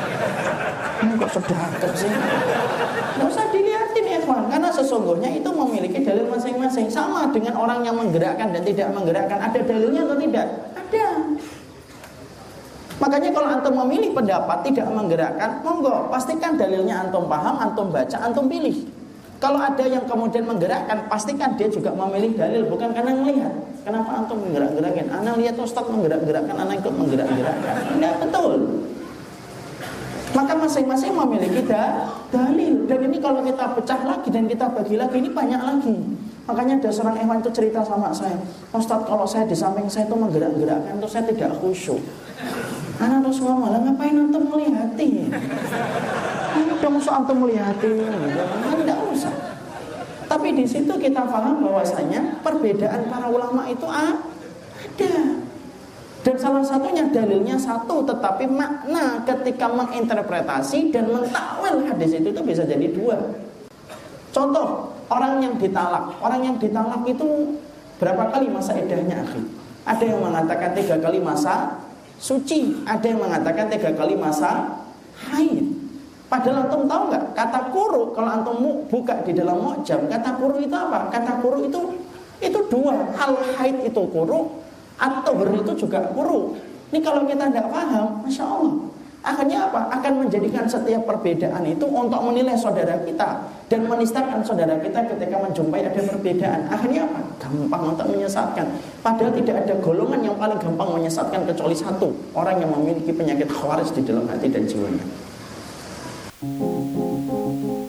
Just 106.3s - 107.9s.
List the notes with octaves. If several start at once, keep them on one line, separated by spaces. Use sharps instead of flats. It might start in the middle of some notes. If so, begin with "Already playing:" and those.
C#3
F3 G#3 C4
C#3
F3 G#3 C4
C#3
G#3 C4
C#3
G#3
C4